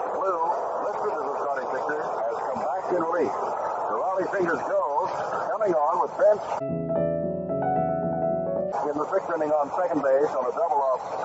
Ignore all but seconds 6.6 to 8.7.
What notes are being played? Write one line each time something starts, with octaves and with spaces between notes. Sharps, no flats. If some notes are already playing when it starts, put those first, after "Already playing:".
Already playing: C#3 E5
E2
E5
E2 D5
F#3
C#3 E5
F#5
E2 E5
E5
E2 E5
F#5
E5
F#3
C#5
F#3 D5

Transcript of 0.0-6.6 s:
Blue, listed as a starting pitcher, has come back in relief. The Rollie Fingers goes, coming on with Bench